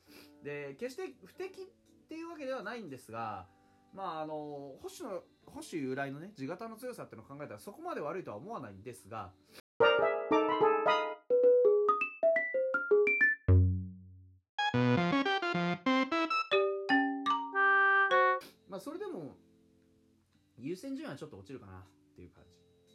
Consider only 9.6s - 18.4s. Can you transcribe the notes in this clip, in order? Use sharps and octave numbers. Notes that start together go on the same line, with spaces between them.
A#4 C5 D5 A#5 D#6
G#4 E5
D#4 A4 A#5 D6
B5 C6
G#4 A4
D#5 F5 A#5 B5 D#6
B4
B4
G#4
D#6
E7
E5
B6
C5
F6
G#4
D7
A6
F#2
G#5
B2
F3
C#4
G4
F4
F3
C4
E4
E6
G4 D5
C#4 G5
A#5 D6
G4
F#4 C5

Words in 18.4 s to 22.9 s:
まあ、それでも優先順位はちょっと落ちるかなっていう感じ。